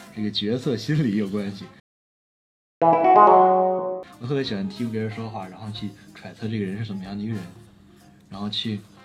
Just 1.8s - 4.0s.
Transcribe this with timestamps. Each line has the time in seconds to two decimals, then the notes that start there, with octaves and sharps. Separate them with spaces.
2.82 E3
2.93 E4
3.04 F#4
3.16 G#3
3.27 F#3